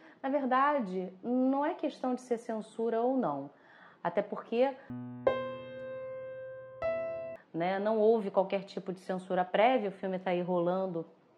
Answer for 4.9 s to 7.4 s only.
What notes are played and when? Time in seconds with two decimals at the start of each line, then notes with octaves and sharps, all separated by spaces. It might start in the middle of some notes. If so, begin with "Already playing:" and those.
Already playing: B2
5.27 C5
6.82 E5